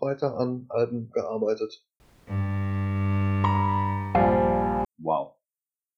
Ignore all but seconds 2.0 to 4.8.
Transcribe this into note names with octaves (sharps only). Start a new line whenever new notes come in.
G2
A#5 B5
A#1 F3 G3 F5 G#5